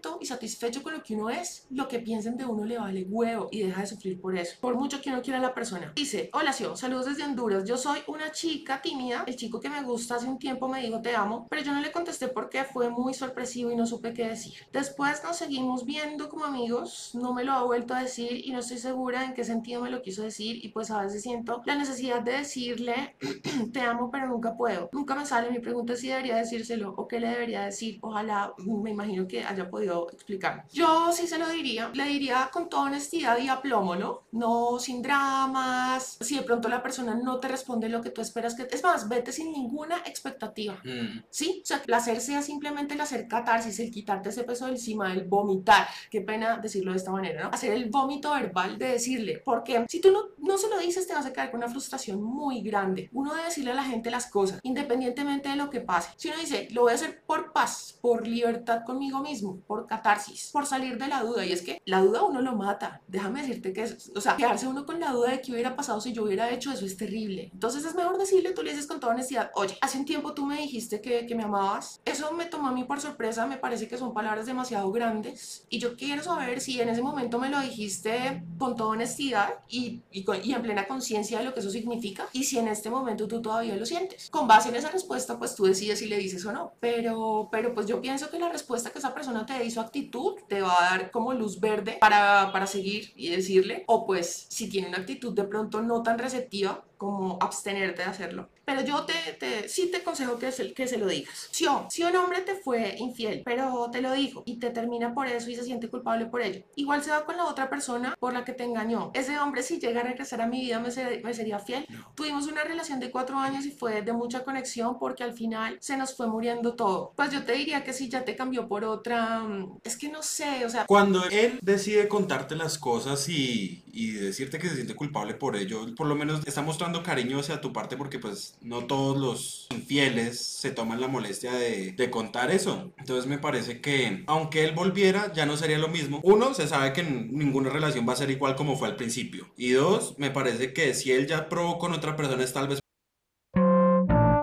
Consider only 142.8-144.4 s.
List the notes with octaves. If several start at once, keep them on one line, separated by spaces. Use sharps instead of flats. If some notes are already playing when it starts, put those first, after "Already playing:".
F#3 C5
A1 A#2 D4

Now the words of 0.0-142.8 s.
y satisfecho con lo que uno es, lo que piensen de uno le vale huevo y deja de sufrir por eso, por mucho que uno quiera a la persona. Dice, hola Sio, saludos desde Honduras, yo soy una chica tímida, el chico que me gusta hace un tiempo me dijo te amo, pero yo no le contesté porque fue muy sorpresivo y no supe qué decir. Después nos seguimos viendo como amigos, no me lo ha vuelto a decir y no estoy segura en qué sentido me lo quiso decir y pues a veces siento la necesidad de decirle te amo pero nunca puedo. Nunca me sale, mi pregunta si debería decírselo o qué le debería decir. Ojalá, me imagino que haya podido explicar. Yo sí se lo diría, le diría con toda honestidad y aplomo, ¿no? No sin dramas, si de pronto la persona no te responde lo que tú esperas que... Es más, vete sin ninguna expectativa, mm. ¿sí? O sea, el hacer sea simplemente el hacer catarsis, el quitarte ese peso de encima, el vomitar, qué pena decirlo de esta manera, ¿no? Hacer el vómito verbal de decirle, porque si tú no, no se lo dices te vas a quedar con una frustración muy grande. Uno debe decirle a la gente las cosas, independientemente de lo que pase. Si uno dice, lo voy a hacer por paz, por libertad conmigo mismo, por catarsis, por salir de la duda. Y es que la duda uno lo mata. Déjame decirte que es, o sea, quedarse uno con la duda de qué hubiera pasado si yo hubiera hecho eso es terrible. Entonces es mejor decirle, tú le dices con toda honestidad, oye, hace un tiempo tú me dijiste que, que me amabas. Eso me tomó a mí por sorpresa, me parece que son palabras demasiado grandes. Y yo quiero saber si en ese momento me lo dijiste con toda honestidad y, y, y en plena conciencia de lo que eso significa. Y si en este momento tú todavía lo sientes. Con base en esa respuesta, pues tú decides si le dices o no. Pero, pero pues yo pienso que la respuesta que esa persona te y su actitud te va a dar como luz verde para, para seguir y decirle. O pues si tiene una actitud de pronto no tan receptiva, como abstenerte de hacerlo. Pero yo te, te sí te aconsejo que se, que se lo digas. Si, si un hombre te fue infiel, pero te lo dijo y te termina por eso y se siente culpable por ello, igual se va con la otra persona por la que te engañó. Ese hombre si llega a regresar a mi vida me, ser, me sería fiel. No. Tuvimos una relación de cuatro años y fue de mucha conexión porque al final se nos fue muriendo todo. Pues yo te diría que si ya te cambió por otra, mm, es que no sé, o sea... Cuando él decide contarte las cosas y, y decirte que se siente culpable por ello, por lo menos está mostrando cariño hacia tu parte porque pues no todos los infieles se toman la molestia de, de, contar eso. Entonces me parece que aunque él volviera ya no sería lo mismo. Uno, se sabe que ninguna relación va a ser igual como fue al principio. Y dos, me parece que si él ya probó con otra persona es tal vez